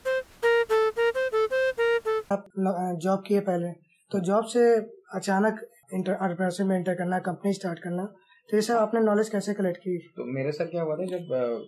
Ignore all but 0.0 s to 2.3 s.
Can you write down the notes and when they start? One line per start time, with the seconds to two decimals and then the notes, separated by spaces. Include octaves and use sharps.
0.05 C5
0.43 A#4
0.70 A4
0.96 A#4
1.15 C5
1.32 A4
1.51 C5
1.78 A#4
2.05 A4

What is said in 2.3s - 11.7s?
आप जॉब किए पहले। तो जॉब से अचानक इंटर में इंटर करना कंपनी स्टार्ट करना। तो ये सर आपने नॉलेज कैसे कलेक्ट की? तो मेरे साथ क्या हुआ था जब आ,